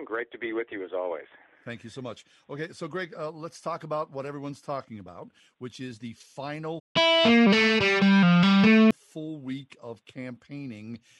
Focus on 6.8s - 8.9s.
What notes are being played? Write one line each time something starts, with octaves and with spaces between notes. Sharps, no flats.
E4
A#3
G3
A3
G3
G3
F3
G3
A3